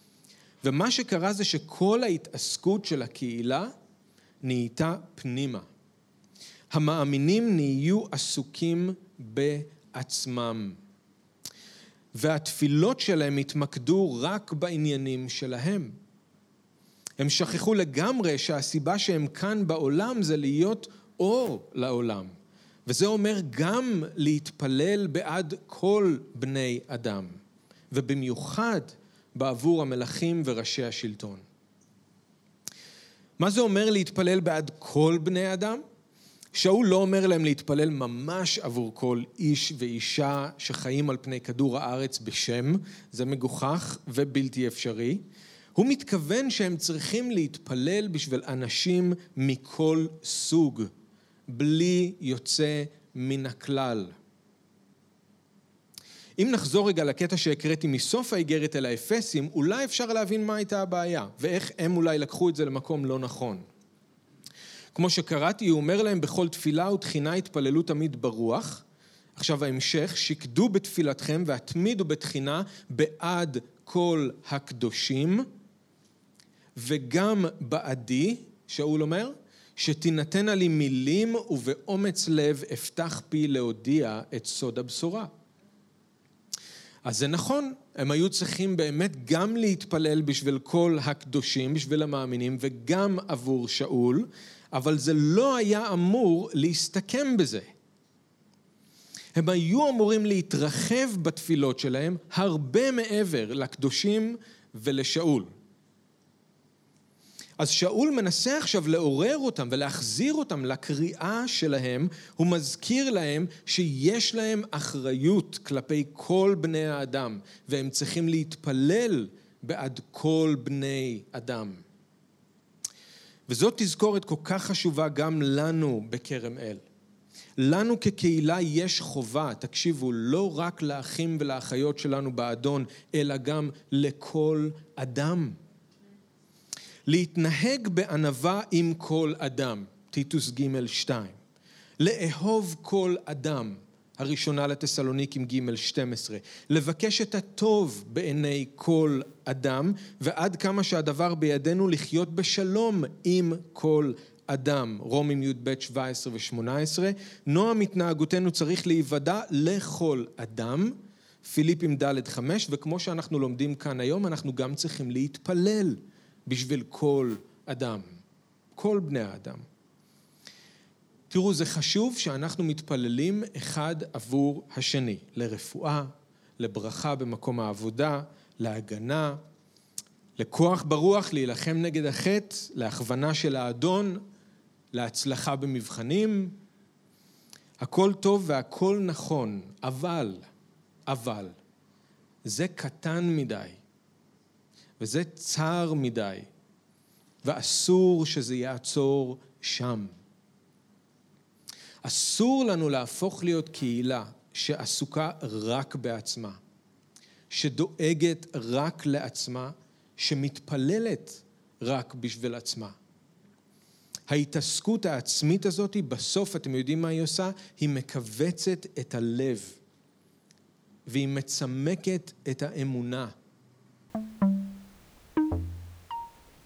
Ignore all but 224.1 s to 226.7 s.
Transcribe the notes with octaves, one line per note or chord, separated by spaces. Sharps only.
A3
G3
D#4
F2
A#5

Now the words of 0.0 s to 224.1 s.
ומה שקרה זה שכל ההתעסקות של הקהילה נהייתה פנימה. המאמינים נהיו עסוקים בעצמם. והתפילות שלהם התמקדו רק בעניינים שלהם. הם שכחו לגמרי שהסיבה שהם כאן בעולם זה להיות אור לעולם. וזה אומר גם להתפלל בעד כל בני אדם, ובמיוחד בעבור המלכים וראשי השלטון. מה זה אומר להתפלל בעד כל בני אדם? שאול לא אומר להם להתפלל ממש עבור כל איש ואישה שחיים על פני כדור הארץ בשם, זה מגוחך ובלתי אפשרי. הוא מתכוון שהם צריכים להתפלל בשביל אנשים מכל סוג, בלי יוצא מן הכלל. אם נחזור רגע לקטע שהקראתי מסוף האיגרת אל האפסים, אולי אפשר להבין מה הייתה הבעיה, ואיך הם אולי לקחו את זה למקום לא נכון. כמו שקראתי, הוא אומר להם בכל תפילה ותחינה התפללו תמיד ברוח. עכשיו ההמשך, שקדו בתפילתכם והתמידו בתחינה בעד כל הקדושים, וגם בעדי, שאול אומר, שתינתנה לי מילים ובאומץ לב אפתח פי להודיע את סוד הבשורה. אז זה נכון, הם היו צריכים באמת גם להתפלל בשביל כל הקדושים, בשביל המאמינים, וגם עבור שאול, אבל זה לא היה אמור להסתכם בזה. הם היו אמורים להתרחב בתפילות שלהם הרבה מעבר לקדושים ולשאול. אז שאול מנסה עכשיו לעורר אותם ולהחזיר אותם לקריאה שלהם, הוא מזכיר להם שיש להם אחריות כלפי כל בני האדם, והם צריכים להתפלל בעד כל בני אדם. וזאת תזכורת כל כך חשובה גם לנו בכרם אל. לנו כקהילה יש חובה, תקשיבו, לא רק לאחים ולאחיות שלנו באדון, אלא גם לכל אדם. להתנהג בענווה עם כל אדם, טיטוס ג' 2. לאהוב כל אדם, הראשונה לתסלוניקים ג' 12. לבקש את הטוב בעיני כל אדם, ועד כמה שהדבר בידינו לחיות בשלום עם כל אדם, רומים י"ב 17 ו-18. נועם התנהגותנו צריך להיוודע לכל אדם, פיליפים ד' 5, וכמו שאנחנו לומדים כאן היום, אנחנו גם צריכים להתפלל. בשביל כל אדם, כל בני האדם. תראו, זה חשוב שאנחנו מתפללים אחד עבור השני, לרפואה, לברכה במקום העבודה, להגנה, לכוח ברוח להילחם נגד החטא, להכוונה של האדון, להצלחה במבחנים. הכל טוב והכל נכון, אבל, אבל, זה קטן מדי וזה צר מדי, ואסור שזה יעצור שם. אסור לנו להפוך להיות קהילה שעסוקה רק בעצמה, שדואגת רק לעצמה, שמתפללת רק בשביל עצמה. ההתעסקות העצמית הזאת, בסוף, אתם יודעים מה היא עושה? היא מכווצת את הלב, והיא מצמקת את האמונה.